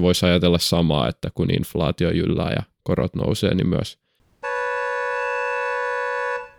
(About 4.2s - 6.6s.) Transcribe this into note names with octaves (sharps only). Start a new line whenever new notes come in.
B4 C#5 A5